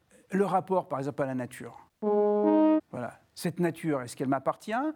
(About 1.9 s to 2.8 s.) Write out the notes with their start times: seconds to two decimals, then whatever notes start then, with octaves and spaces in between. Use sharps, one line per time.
2.03 G#3
2.44 D#4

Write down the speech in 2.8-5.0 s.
Voilà. Cette nature, est-ce qu'elle m'appartient